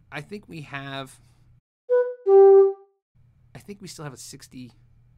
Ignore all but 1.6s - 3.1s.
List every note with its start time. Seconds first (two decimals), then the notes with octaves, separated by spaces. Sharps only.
1.89 B4
2.26 G4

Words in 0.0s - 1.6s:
I think we have.